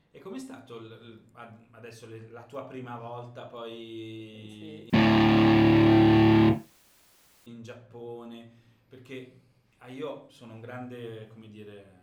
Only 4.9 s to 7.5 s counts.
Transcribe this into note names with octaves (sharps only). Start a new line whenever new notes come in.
D2 A2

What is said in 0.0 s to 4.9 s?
E com'è stato il- ad- adesso le- la tua prima volta poi Sì.